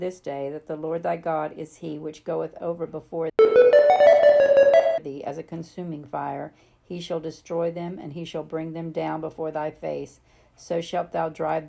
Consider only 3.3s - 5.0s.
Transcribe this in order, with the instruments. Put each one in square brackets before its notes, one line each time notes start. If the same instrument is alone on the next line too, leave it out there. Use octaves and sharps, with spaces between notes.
[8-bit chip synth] A4
B4
D5
F#5
D5
E5
D5
C#5
C#5
E5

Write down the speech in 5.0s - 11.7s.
thee as a consuming fire. He shall destroy them, and he shall bring them down before thy face. So shalt thou drive